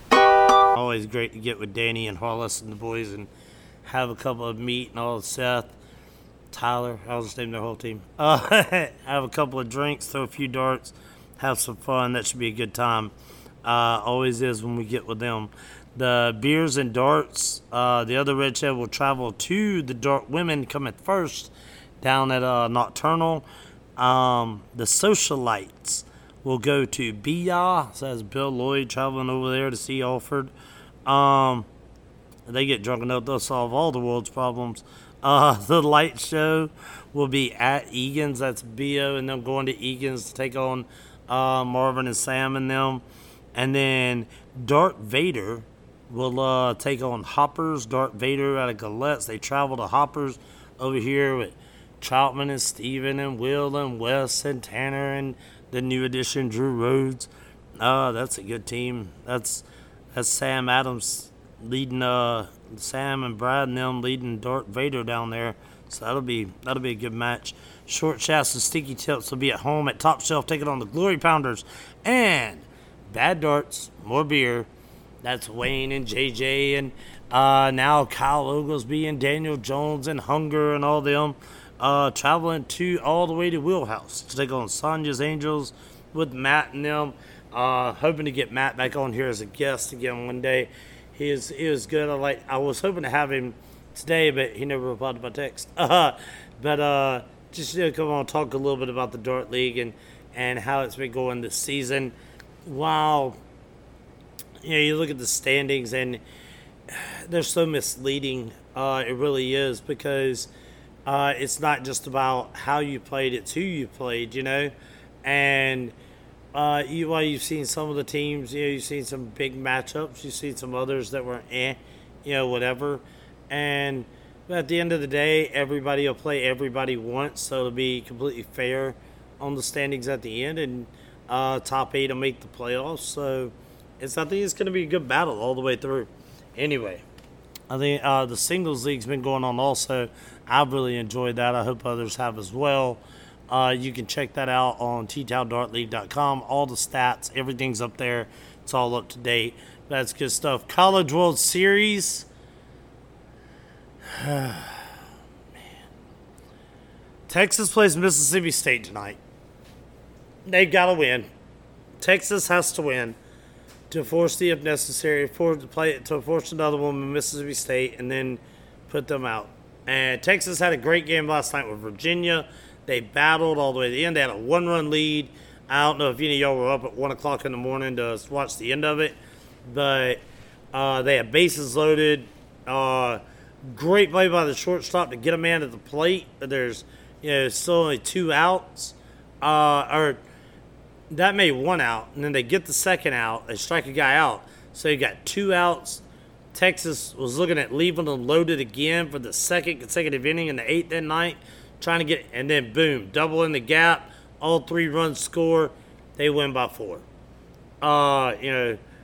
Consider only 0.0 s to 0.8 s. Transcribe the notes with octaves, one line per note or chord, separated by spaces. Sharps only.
G4 B4 D#5 C#6
D6